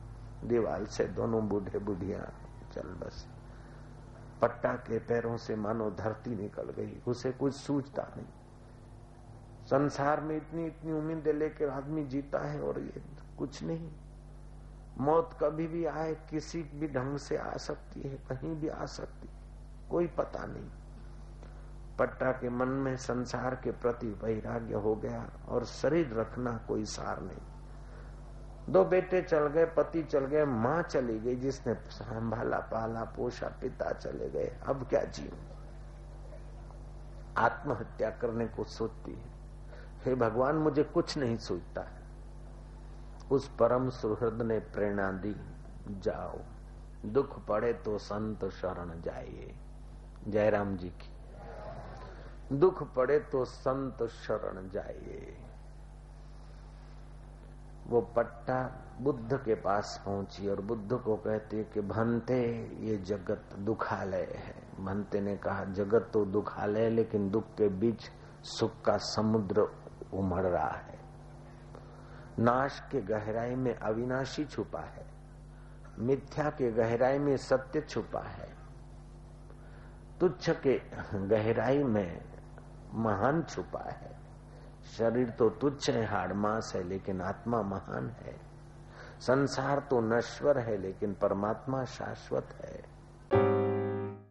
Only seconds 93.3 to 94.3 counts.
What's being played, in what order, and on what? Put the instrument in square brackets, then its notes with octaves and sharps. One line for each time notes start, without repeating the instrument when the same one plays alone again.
[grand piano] G#2 G3 C4 G4 C#5